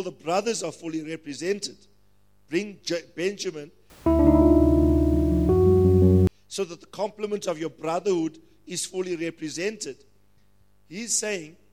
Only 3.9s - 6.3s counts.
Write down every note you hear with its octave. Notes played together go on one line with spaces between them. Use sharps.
D2 E4
D4
D2 D#4
E4
D2 F4
C3
D2
D2
F3
F3
F#2 F#4
G3
F#2
F#2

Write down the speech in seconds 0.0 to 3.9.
the brothers are fully represented, bring Benjamin